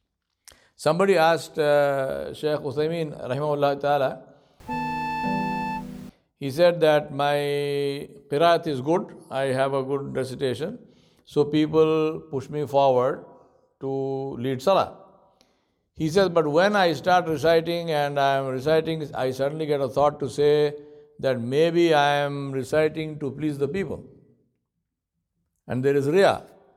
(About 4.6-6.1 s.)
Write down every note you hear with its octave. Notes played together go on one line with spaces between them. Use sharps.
D#3 B3 A5
E3 G3 B3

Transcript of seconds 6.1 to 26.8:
he said that my qiraat is good, I have a good recitation, so people push me forward to lead salah. He says, but when I start reciting and I am reciting, I suddenly get a thought to say that maybe I am reciting to please the people. And there is riyah.